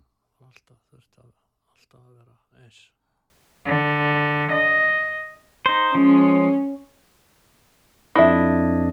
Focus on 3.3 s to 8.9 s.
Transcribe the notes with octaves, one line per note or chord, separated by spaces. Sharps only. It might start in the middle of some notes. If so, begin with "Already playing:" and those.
D3
D#5
D#4 C5
F3 G#3 C#4
F2 D4 E4 D#5 E5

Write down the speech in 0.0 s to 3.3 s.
alltaf þurfti að alltaf að vera eins.